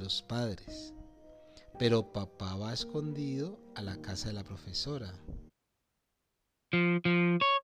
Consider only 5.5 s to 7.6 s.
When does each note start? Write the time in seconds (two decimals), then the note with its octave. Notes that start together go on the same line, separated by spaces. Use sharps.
6.73 F3
7.05 F3
7.41 C#5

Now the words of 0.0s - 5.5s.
los padres, pero papá va escondido a la casa de la profesora.